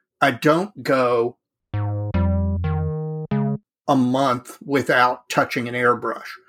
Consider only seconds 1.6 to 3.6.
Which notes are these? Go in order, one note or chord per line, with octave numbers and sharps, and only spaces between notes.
G#2
F2 G3
D#3
C#3 G#3